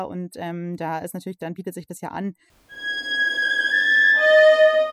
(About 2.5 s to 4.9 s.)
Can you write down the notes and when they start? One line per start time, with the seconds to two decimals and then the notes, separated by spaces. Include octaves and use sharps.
2.75 G#6
3.72 A6
4.17 D#5